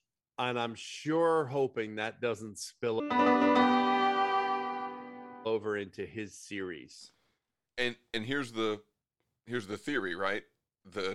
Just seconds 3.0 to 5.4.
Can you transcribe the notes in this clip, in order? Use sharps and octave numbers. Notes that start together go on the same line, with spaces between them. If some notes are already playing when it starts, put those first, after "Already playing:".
Already playing: D4
B3 B4
D4
B3
D4
B3 G4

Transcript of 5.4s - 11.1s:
over into his series. And and here's the here's the theory, right? The